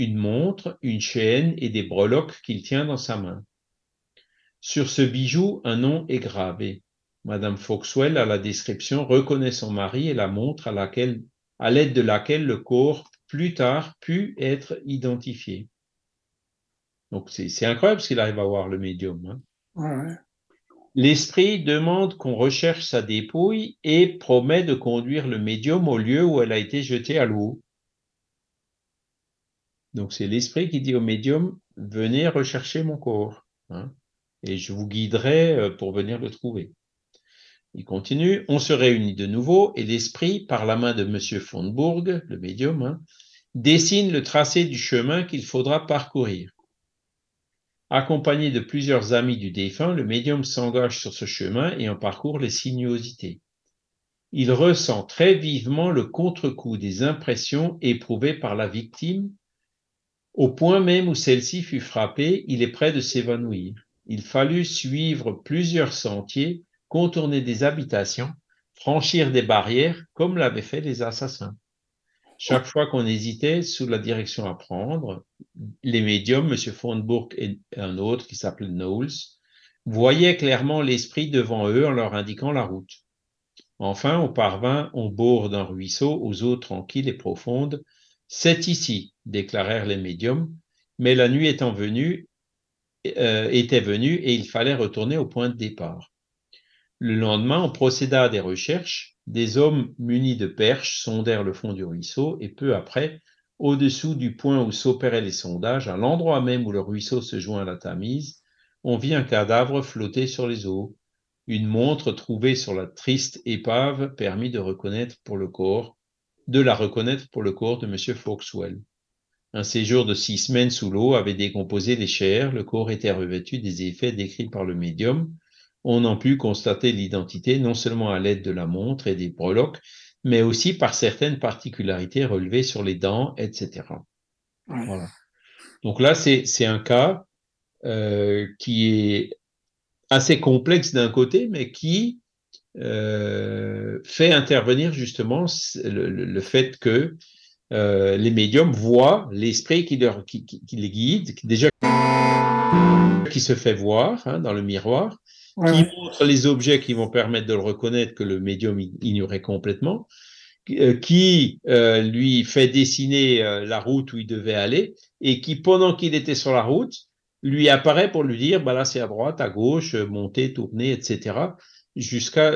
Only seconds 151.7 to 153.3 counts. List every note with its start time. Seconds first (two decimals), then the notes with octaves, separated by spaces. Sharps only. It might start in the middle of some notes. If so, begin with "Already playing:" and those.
151.83 C3 A#3 A4 B4
152.72 G2 F3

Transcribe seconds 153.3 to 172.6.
qui se fait voir hein, dans le miroir, Ouais, qui ouais. montre les objets qui vont permettre de le reconnaître que le médium ignorait complètement, qui, euh, euh, lui fait dessiner euh, la route où il devait aller et qui, pendant qu'il était sur la route, lui apparaît pour lui dire, bah là c'est à droite, à gauche, monter, tourner, etc., jusqu'à